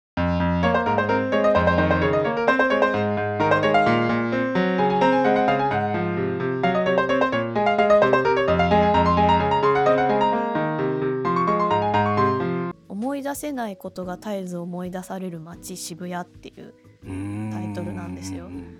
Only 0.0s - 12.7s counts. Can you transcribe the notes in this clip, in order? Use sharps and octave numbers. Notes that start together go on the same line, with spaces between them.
F2
F2
A#3 C#5
C5
G#2 A#4
C5
C4 A#4
G#3 C#5
D#5
F2 C5
C5
D#3 C5
C5
C#3 C#5
D#5
A#3 C#5
A#4
C4 C5
C5
G#3 C#5
C5
G#2
G#2
D#3 A#4
C5
G#3 C#5
F5
A#2
A#2
C4
F#3
C#3 G#5
G#5
C4 A#5
G#5
G#3 F#5
F#5
C#3 F5
G#5
G#2 F#5
F3
C3
C3
F#3 F5
D#5
C3 C#5
C5
C4 C#5
C5
A#2 C#5
G#3 G#5
F5
G#3 F5
D#5
C3 C5
C5
C3 A#4
C#5
F2 D#5
F5
G#3 G#5
G#5
F2 A#5
C6
G#3 G#5
A#5
C#3 G#5
A#5
C#3 C6
F#5
C4 D#5
F#5
G#3 G#5
A#5
A#3
D#3
C3
C3
F3 C6
C#6
G#3 C#6
C6
G#2 A#5
G#5
G#2 A#5
C#6
C3 C6
F3